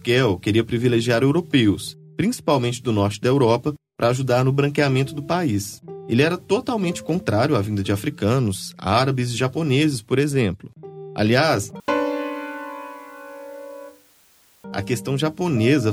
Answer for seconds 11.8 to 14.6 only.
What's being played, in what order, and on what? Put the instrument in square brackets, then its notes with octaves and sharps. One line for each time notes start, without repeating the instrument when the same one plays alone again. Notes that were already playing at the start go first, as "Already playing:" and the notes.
[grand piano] C#4 D4 B4 A5 C6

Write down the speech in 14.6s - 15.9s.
a questão japonesa